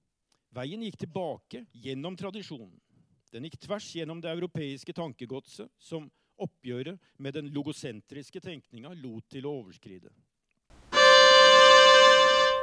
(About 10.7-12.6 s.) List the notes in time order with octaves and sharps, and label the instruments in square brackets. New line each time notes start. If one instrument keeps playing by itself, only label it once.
[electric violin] C5 D5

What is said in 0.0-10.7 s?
Veien gikk tilbake gjennom tradisjonen. Den gikk tvers gjennom det europeiske tankegodset som oppgjøret med den logosentriske tenkninga lot til å overskride.